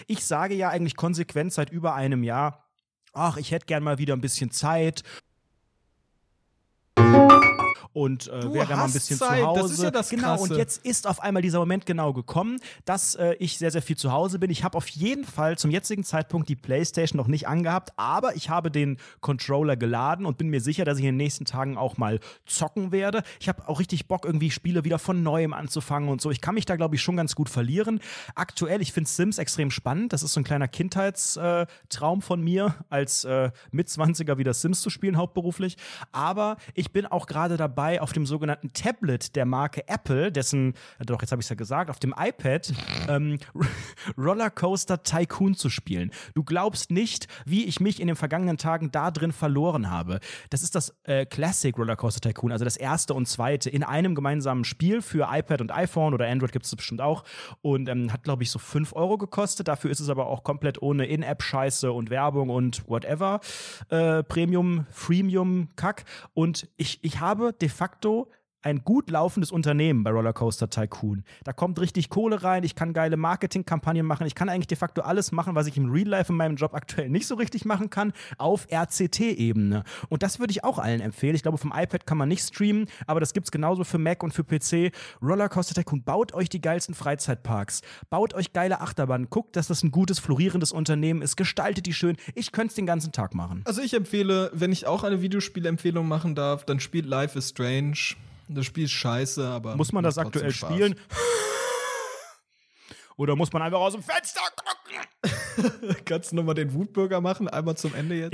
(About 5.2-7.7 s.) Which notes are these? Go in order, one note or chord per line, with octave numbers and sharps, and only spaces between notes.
A#2
C#4
D6
C#7
C#6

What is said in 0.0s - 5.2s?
Ich sage ja eigentlich konsequent seit über einem Jahr, Jahr ach, ich hätte gern mal wieder ein bisschen Zeit